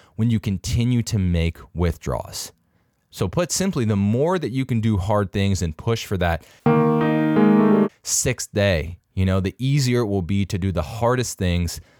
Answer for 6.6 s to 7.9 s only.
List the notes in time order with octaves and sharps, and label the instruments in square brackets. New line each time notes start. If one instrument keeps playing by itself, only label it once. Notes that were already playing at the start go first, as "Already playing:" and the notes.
[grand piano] D#3 [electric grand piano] A#3
[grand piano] D#4
[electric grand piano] G#3 [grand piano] A#3
[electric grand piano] A3
[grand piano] G3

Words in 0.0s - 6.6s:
when you continue to make withdrawals. So, put simply, the more that you can do hard things and push for that